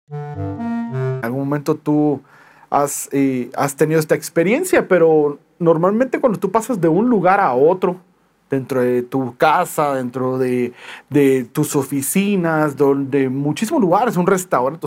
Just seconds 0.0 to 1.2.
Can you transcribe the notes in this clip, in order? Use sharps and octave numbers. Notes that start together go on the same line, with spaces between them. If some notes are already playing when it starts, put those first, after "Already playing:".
D3
G2
A#3
C3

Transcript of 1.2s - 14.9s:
algún momento tú has, eh, tenido esta experiencia, pero normalmente cuando tú pasas de un lugar a otro, dentro de tu casa, dentro de, de tus oficinas, de muchísimos lugares, un restaurante,